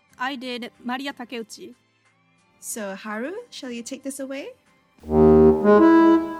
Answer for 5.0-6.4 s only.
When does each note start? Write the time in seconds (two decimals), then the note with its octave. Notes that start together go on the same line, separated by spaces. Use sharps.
5.04 D#2
5.62 G#3
5.79 E4